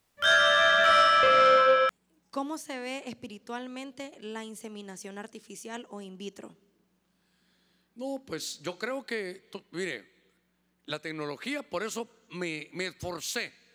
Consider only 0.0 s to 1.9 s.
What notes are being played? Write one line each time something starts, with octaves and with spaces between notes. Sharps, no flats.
D5 E5 F6 G6 G#6
E6 D7
C5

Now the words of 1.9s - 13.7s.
¿Cómo se ve espiritualmente la inseminación artificial o in vitro? No, pues yo creo que, mire, la tecnología, por eso me, esforcé